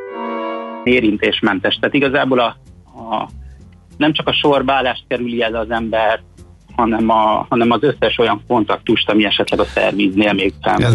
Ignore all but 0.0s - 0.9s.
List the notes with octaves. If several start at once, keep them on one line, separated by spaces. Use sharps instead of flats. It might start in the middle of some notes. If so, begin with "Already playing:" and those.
Already playing: G4 B4
A#3 E4 A#4 C#5